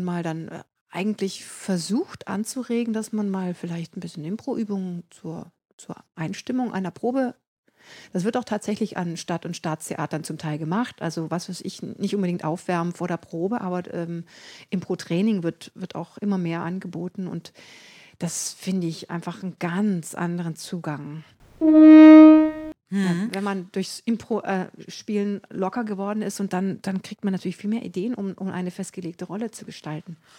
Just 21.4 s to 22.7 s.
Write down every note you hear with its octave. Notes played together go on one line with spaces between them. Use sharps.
D#4